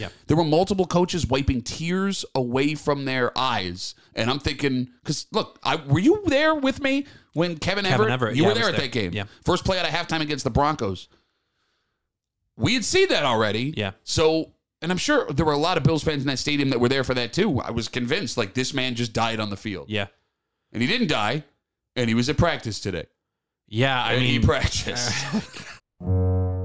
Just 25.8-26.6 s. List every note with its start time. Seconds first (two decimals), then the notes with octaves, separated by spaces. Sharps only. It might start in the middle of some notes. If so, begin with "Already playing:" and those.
26.03 F#2